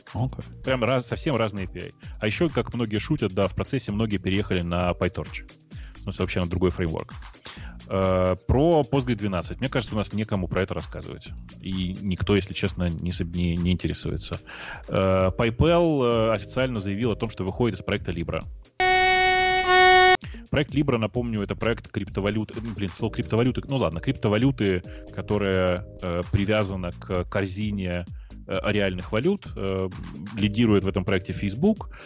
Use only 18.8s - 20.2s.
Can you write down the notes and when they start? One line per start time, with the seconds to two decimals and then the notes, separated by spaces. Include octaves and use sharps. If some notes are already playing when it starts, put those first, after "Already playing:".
Already playing: F#4
19.66 F#4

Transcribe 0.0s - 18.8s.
окей. Прям раз, совсем разные API. А еще, как многие шутят, да, в процессе многие переехали на PyTorch. В смысле, вообще на другой фреймворк. Э, про Postgre 12. Мне кажется, у нас некому про это рассказывать. И никто, если честно, не, не, не интересуется. Э, PayPal э, официально заявил о том, что выходит из проекта Libra.